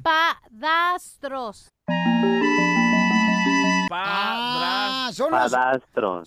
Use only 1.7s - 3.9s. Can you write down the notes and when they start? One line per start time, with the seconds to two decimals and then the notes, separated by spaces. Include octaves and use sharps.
1.88 F3 G#5 A#5
2.06 A#3
2.23 G4
2.40 D4 A5 B5
2.58 F3
2.76 A#3
2.93 F#3
3.11 A3
3.28 F#3
3.46 C#4
3.64 F#3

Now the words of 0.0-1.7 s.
Padastros.